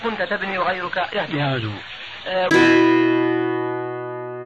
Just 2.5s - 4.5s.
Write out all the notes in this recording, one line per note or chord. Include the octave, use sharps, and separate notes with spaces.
B2 E4